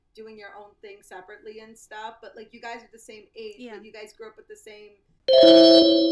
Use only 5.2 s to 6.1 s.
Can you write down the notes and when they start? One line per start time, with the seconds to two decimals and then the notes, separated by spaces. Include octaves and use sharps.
5.28 C5
5.33 E5
5.38 C#5
5.43 E4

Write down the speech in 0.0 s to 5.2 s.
doing your own thing separately and stuff, but like you guys are the same age, yeah. you guys grew up with the same